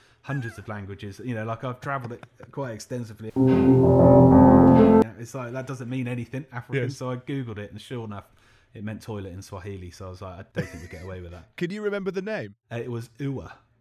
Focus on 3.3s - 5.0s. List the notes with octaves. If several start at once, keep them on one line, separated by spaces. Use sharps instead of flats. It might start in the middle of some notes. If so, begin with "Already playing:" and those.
C3
F2
C3
F1
F1
F1
F2
F2
A3
A3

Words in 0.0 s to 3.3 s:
hundreds of languages. You know, like I've travelled it quite extensively.